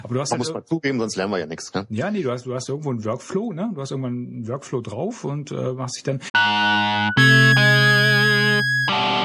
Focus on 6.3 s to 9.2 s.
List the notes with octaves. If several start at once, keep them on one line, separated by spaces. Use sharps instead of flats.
G#2 F#6
C3 A3 G#6
G#3
B2 G3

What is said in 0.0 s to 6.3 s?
Aber du hast Man halt muss mal zugeben, sonst lernen wir ja nichts. Ne? Ja, nee, du hast, du hast irgendwo einen Workflow, ne? Du hast irgendwann einen Workflow drauf und äh, machst dich dann.